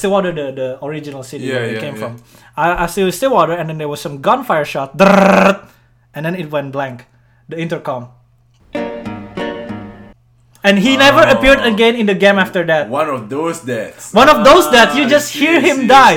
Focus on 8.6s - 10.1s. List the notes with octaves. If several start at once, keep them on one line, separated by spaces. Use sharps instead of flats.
F#3 A#3 D4
G#2
F#3 A#3 D4
G#2